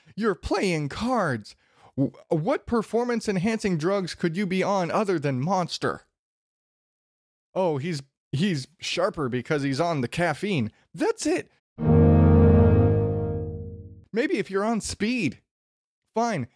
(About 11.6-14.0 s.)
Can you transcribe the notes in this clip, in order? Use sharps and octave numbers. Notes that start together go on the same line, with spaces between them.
G#1 F2 G#2 D#3 A#3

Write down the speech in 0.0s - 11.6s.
You're playing cards. What performance enhancing drugs could you be on other than Monster? Oh, he's he's sharper because he's on the caffeine. That's it.